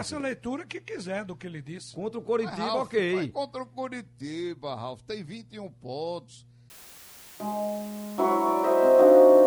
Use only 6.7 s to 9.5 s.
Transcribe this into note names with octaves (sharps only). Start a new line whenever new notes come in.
G#3
F#3 E4 C#5 C#6
D5
C5 D#5 E5
C4
F3 D4 D#4 F#4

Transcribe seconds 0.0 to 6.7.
Faça a leitura que quiser do que ele disse. Contra o Coritiba, Ralf, ok. Foi contra o Curitiba, Ralf. Tem 21 pontos.